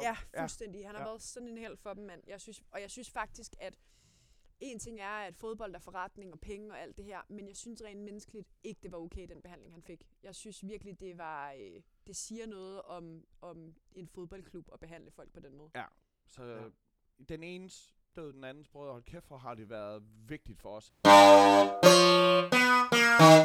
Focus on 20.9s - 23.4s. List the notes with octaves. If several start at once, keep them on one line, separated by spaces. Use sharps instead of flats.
G2
F3 C#5
B3
A#3
D#3